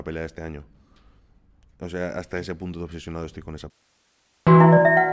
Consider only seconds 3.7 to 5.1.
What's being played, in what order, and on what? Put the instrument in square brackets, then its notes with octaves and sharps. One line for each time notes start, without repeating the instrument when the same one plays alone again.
[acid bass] E3 [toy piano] F#4
[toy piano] E4
D5
E5
F#5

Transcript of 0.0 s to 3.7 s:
pelea de este año. O sea, hasta ese punto de obsesionado estoy con esa